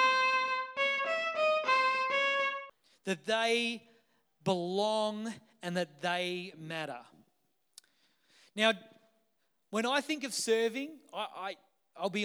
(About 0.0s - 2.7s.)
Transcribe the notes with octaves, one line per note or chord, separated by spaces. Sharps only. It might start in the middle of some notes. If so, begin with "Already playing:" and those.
Already playing: C5
C#5
E5
D#5
C5
C#5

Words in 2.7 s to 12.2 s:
that they belong, and that they matter. Now, when I think of serving, I, I, I'll be